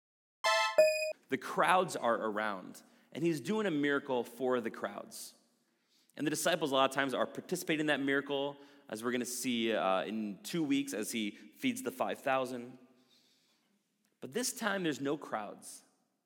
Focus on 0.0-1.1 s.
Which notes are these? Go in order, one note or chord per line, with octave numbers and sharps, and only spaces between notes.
E5 A5 C6
D#5 D#7